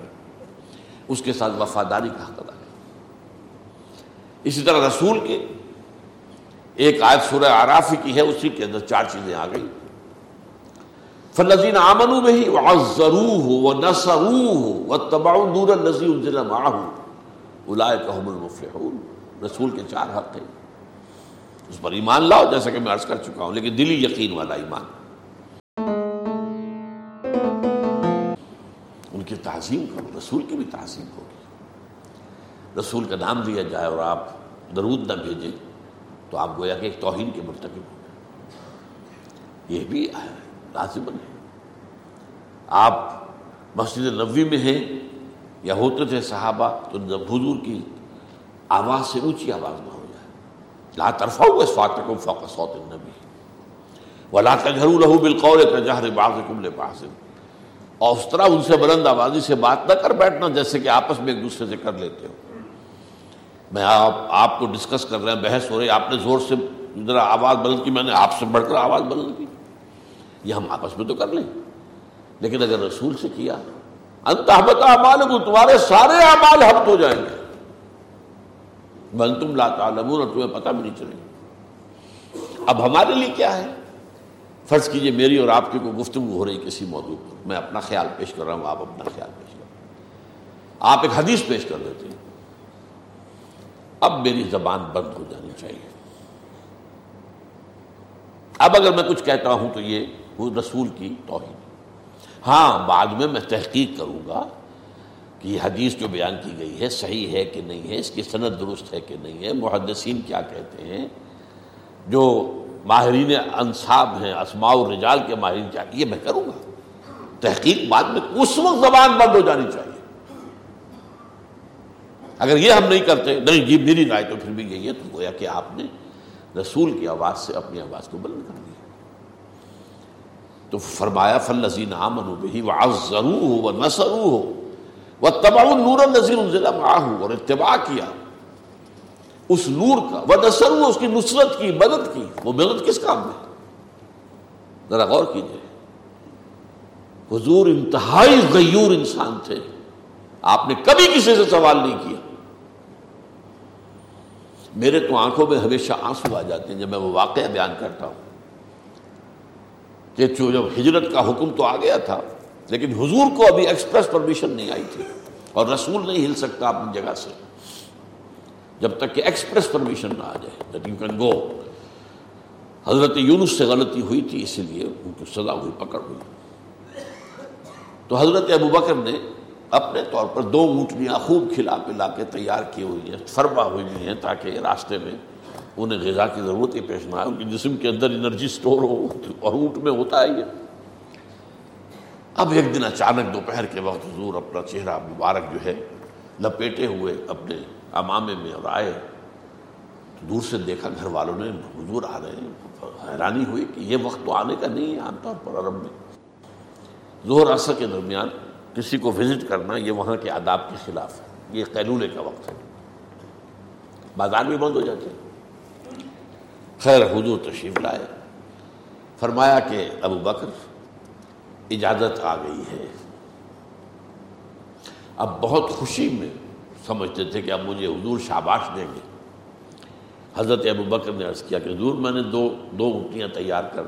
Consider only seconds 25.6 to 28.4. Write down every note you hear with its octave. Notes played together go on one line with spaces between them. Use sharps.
A3
G#3
A3
C4
B3
A3
B3
A3
F3